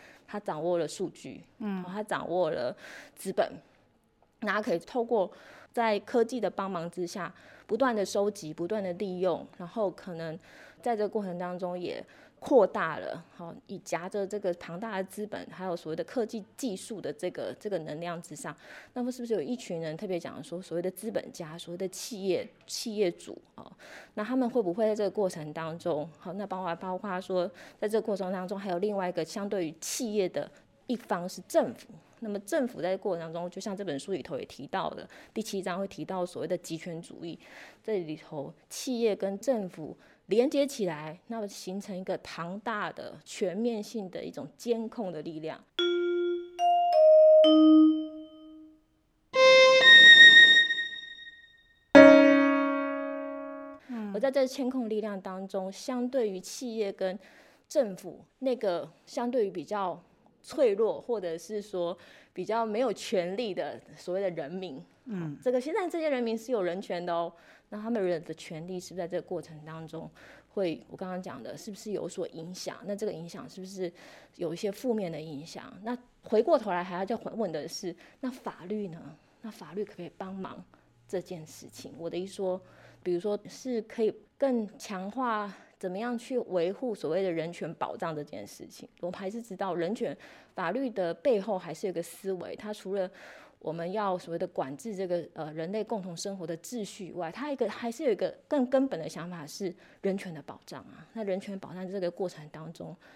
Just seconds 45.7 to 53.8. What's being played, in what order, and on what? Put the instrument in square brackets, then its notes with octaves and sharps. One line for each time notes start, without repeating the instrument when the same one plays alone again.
[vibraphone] F4
F5
D#5
D#4
[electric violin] C5
A#6
[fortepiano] C#4 D#4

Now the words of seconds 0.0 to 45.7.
他掌握了数据，嗯，他掌握了资本，那他可以透过在科技的帮忙之下，不断的收集，不断的利用，然后可能在这个过程当中也。扩大了，好，以夹着这个庞大的资本，还有所谓的科技技术的这个这个能量之上，那么是不是有一群人特别讲说，所谓的资本家，所谓的企业企业主啊，那他们会不会在这个过程当中，好，那包括包括说，在这个过程当中，还有另外一个相对于企业的一方是政府，那么政府在过程当中，就像这本书里头也提到的，第七章会提到所谓的集权主义，这里头企业跟政府。连接起来，那么形成一个庞大的、全面性的一种监控的力量。